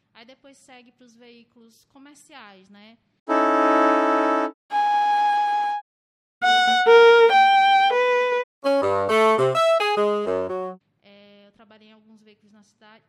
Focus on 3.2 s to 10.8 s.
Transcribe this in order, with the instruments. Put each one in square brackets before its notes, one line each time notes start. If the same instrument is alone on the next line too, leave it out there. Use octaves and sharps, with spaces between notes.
[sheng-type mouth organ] C#4 D#4 E4 A4
[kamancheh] G#5
[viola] F#5
A#4
G5
B4
[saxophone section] C#4
G2
A3
C3
E5
G#4
G#3
F#2
F#3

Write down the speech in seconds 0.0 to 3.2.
Aí depois segue para os veículos comerciais, né?